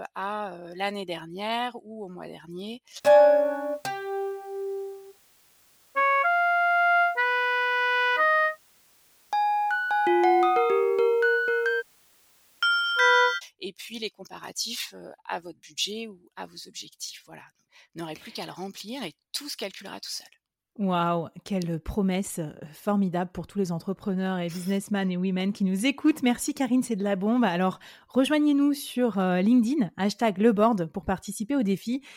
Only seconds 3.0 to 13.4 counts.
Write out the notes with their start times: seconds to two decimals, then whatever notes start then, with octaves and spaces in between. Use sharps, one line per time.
3.05 C#4 D4 G#5
3.85 G4
5.96 C#5
6.24 F5
7.17 B4
8.18 D#5
9.33 G#5
9.71 F#6
9.91 G#5
10.07 F4
10.24 F#5
10.43 D#6
10.56 A#4
10.70 G4
10.99 A#4
11.22 F#6
11.48 A#4
11.66 G6
12.63 F6
12.99 B4 G6 B6